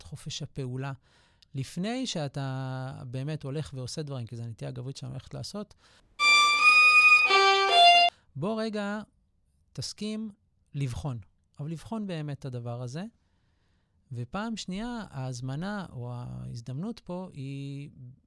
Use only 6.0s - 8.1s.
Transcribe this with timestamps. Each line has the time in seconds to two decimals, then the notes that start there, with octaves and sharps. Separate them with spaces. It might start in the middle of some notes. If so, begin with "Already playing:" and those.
6.21 D6
6.61 D#6
7.27 G4
7.70 F5